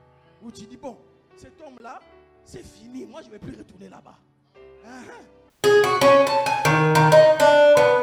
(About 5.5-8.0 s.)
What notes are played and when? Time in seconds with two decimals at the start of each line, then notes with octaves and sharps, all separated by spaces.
5.64 G#4
5.84 F#4
6.01 C#4
6.27 A5
6.46 G#5
6.65 D#3
6.95 D#3
7.12 D#4
7.40 D4
7.77 B3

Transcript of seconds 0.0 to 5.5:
Où tu dis, bon, cet homme-là, c'est fini. Moi, je ne vais plus retourner là-bas. Ah.